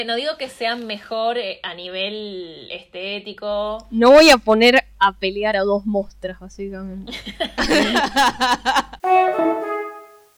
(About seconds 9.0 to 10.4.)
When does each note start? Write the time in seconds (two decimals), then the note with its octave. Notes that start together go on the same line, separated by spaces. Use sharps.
9.04 F#4 F#5
9.16 E5
9.28 A4 D#5
9.38 E4 E5
9.61 G#4